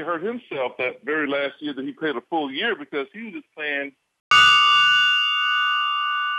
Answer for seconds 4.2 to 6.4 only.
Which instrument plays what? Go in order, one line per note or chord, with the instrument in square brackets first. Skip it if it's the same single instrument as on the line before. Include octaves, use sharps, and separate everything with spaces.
[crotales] D6 D#6 F#6 C#7 F7